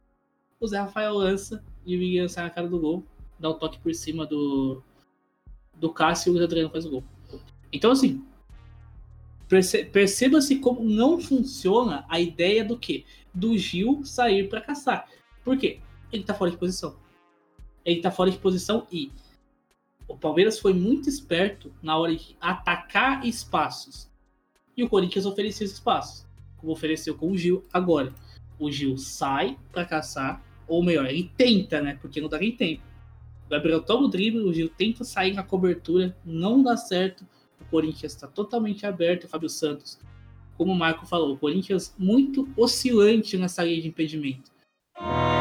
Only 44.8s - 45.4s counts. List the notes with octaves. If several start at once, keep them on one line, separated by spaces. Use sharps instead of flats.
E2 B2 D#4 F4